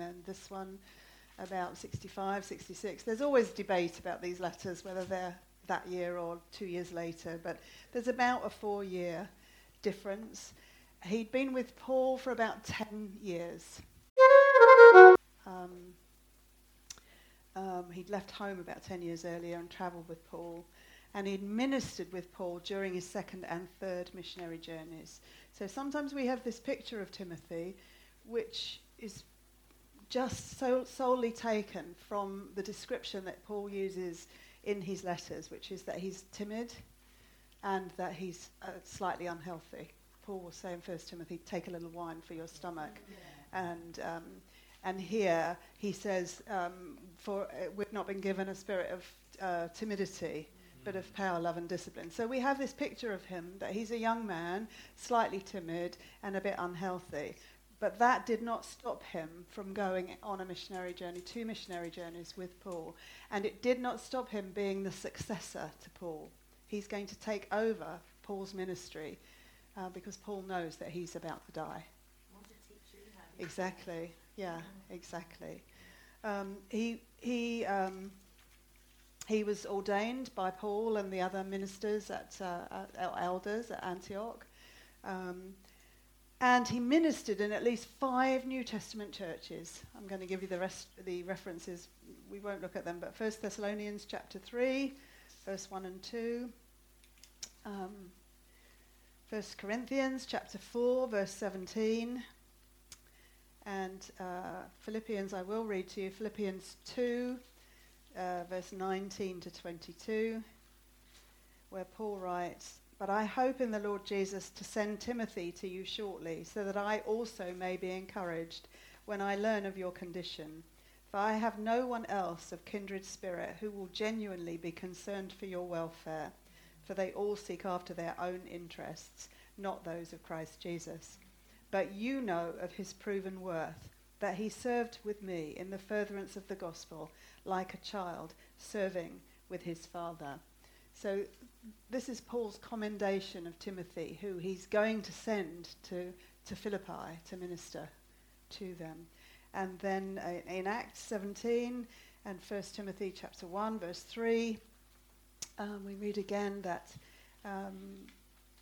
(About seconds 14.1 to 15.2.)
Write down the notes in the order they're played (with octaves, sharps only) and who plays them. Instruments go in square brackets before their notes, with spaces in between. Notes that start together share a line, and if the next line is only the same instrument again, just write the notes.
[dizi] C5
C#5
C5
A#4
C5
A#4
F#4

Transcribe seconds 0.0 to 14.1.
then this one about 65, 66. There's always debate about these letters, whether they're that year or two years later, but there's about a four year difference. He'd been with Paul for about 10 years.